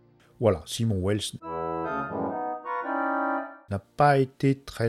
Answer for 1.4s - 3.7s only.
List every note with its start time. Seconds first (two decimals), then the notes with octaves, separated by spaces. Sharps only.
1.43 E2 E3 E4 E6
1.85 D2 C#3 A4 F5 D#6 G6
2.07 F#2 A2 E3 F3 G3 G#3
2.28 B3 D#4
2.65 F4 B4 A#5 C#6
2.85 C#4 D#4 E4 D5 G5